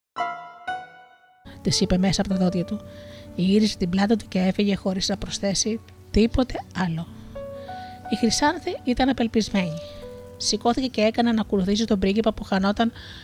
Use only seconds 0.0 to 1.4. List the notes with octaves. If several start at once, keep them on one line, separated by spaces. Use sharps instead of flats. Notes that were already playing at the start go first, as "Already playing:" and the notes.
F5 B5 E6
F#5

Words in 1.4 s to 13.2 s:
της είπε μέσα από τα δόντια του. Γύρισε την πλάτα του και έφυγε χωρίς να προσθέσει τίποτε άλλο. Η Χρυσάνθη ήταν απελπισμένη. Σηκώθηκε και έκανε να ακολουθήσει τον πρίγκιπα που χανόταν